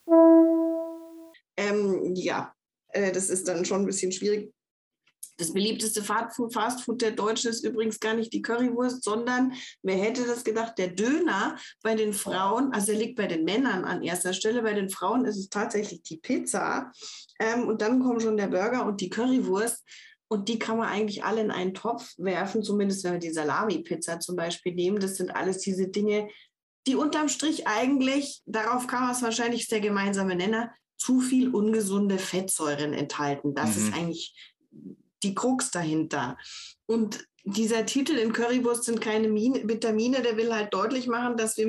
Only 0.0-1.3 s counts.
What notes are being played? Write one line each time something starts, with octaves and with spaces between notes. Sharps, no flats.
E4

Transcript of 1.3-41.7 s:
Ähm, ja, äh, das ist dann schon ein bisschen schwierig. Das beliebteste Fastfood der Deutschen ist übrigens gar nicht die Currywurst, sondern wer hätte das gedacht, der Döner bei den Frauen, also er liegt bei den Männern an erster Stelle, bei den Frauen ist es tatsächlich die Pizza. Ähm, und dann kommen schon der Burger und die Currywurst. Und die kann man eigentlich alle in einen Topf werfen, zumindest wenn wir die Salami-Pizza zum Beispiel nehmen. Das sind alles diese Dinge, die unterm Strich eigentlich, darauf kam es wahrscheinlich, ist der gemeinsame Nenner, zu viel ungesunde Fettsäuren enthalten. Das mhm. ist eigentlich die Krux dahinter. Und dieser Titel in Currywurst sind keine Vitamine, der will halt deutlich machen, dass wir